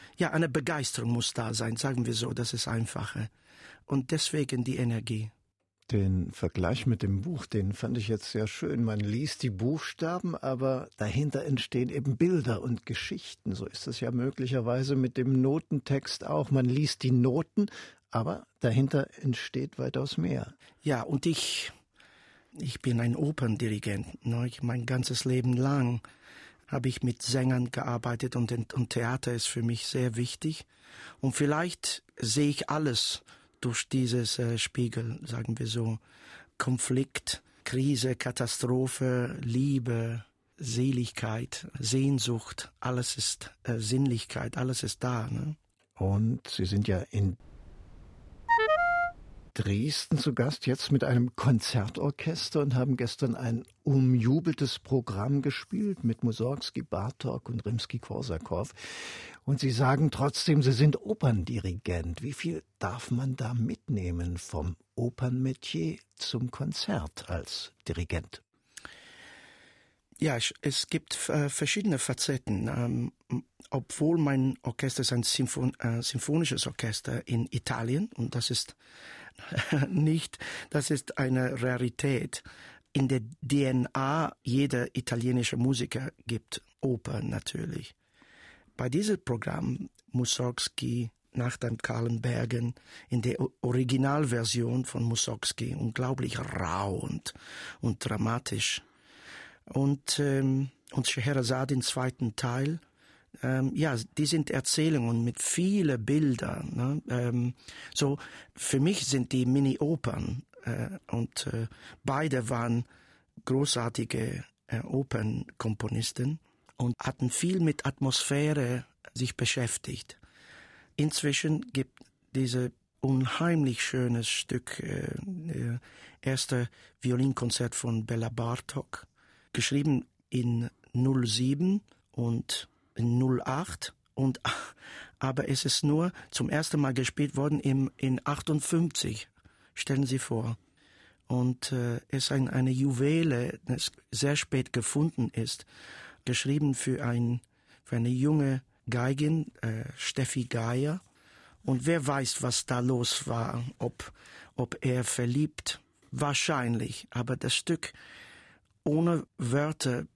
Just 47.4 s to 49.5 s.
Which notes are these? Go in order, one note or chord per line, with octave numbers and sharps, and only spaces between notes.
A#5
A4
D#5
F5